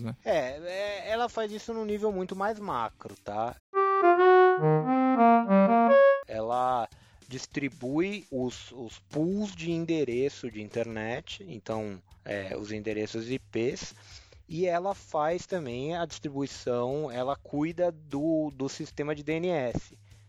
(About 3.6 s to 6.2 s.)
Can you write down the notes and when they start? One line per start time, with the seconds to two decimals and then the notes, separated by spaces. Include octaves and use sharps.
3.76 G4
4.03 F4
4.18 F#4
4.60 D#3
4.83 C4
5.17 A#3
5.46 G3
5.68 A#3
5.88 C#5